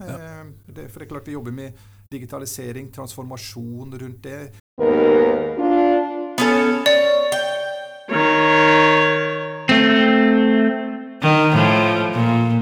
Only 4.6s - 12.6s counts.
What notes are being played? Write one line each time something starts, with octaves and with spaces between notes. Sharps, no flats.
D#2 G#2 B3 A#4
D4 F4
B3 C#4 A4
C#5 D5
G5
D#3 C#5
A3 C4
D#3
A2 F3
A#2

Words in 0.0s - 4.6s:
Ja. Eh, det. For det er klart vi jobber med digitalisering, transformasjon rundt det.